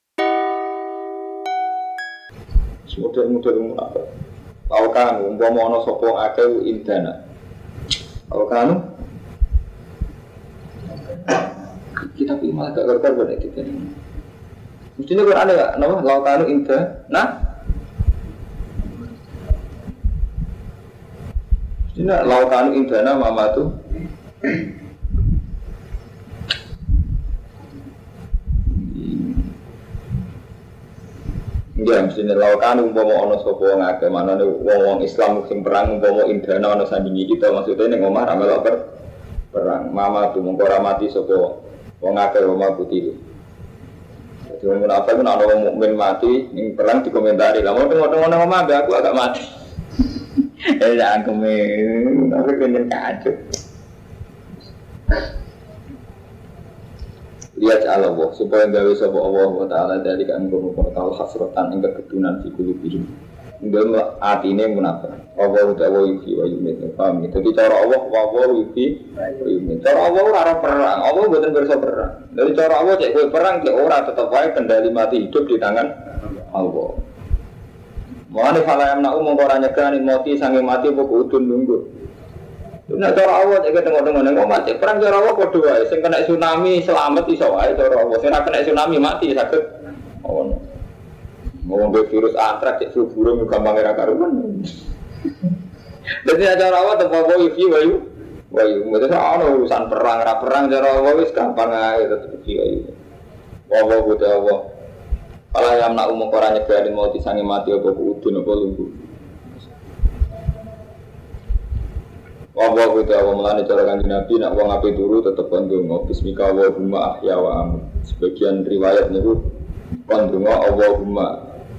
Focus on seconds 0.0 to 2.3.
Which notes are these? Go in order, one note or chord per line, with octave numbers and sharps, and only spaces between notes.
E4 G4 D#5 F#5
F#5
G#6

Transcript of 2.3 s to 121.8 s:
Model-model munafik. Tahu kan, umpama ana sapa akeh indana. Tahu kan? Kita pilih gak gergar pada kita ini. Mestinya Quran ada gak? Nama laukanu inda. Nah, mestinya laukanu indana mama tuh Iya, mestinya laukan umpama ono sopo wong akeh mana nih wong wong Islam sing perang umpama indana ono sandingi kita maksudnya nih ngomah ramel per perang. Mama tuh mengkora mati sopo wong akeh wong putih jadi wong munafik pun ono wong mukmin mati ning perang dikomentari lah mau tengok tengok ngomah aku agak mati. Eh jangan kemen tapi kenyang kacau lihat Allah supaya gawe sapa Allah wa taala dari kan kono tahu hasratan ing kegedunan fi kulubihim Ndem atine munafik. Allah wa yuki wa yumit. Paham gitu. Jadi cara Allah wa wa yuki wa yumit. Cara Allah ora ada perang. Allah mboten bersa perang. Dari cara Allah cek kowe perang cek ora tetep wae kendali mati hidup di tangan Allah. Mulane fala yang nak umum ora nyegani mati sange mati pokok udun nunggu. Nah cara Allah cek tengok-tengok neng mati perang cara Allah padha wae. Sing kena tsunami selamat iso wae cara Allah. Sing kena tsunami mati sakit. Oh. Mau virus antrak cek flu burung gampang era karuan. Jadi cara Allah tempat wae iki wae. Wae, mesti ana urusan perang ra perang cara wis gampang ae tetep iki wae. Wae kudu Allah. Kalau yang nak umum orang nyegani mau disangi mati apa udun apa lumpuh. Wawa kita awal melani cara kanji nabi nak wong api turu tetep kondungo Bismika Allahumma ahya wa amu. Sebagian riwayat niku kondungo Allahumma